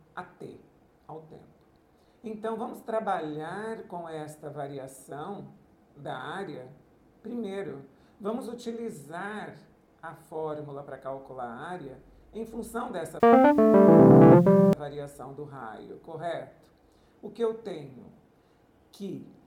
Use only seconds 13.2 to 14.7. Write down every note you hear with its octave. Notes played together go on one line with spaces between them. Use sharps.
A#3
C4
D4
A3
G3
E3
C3
D3
E3
F3
G3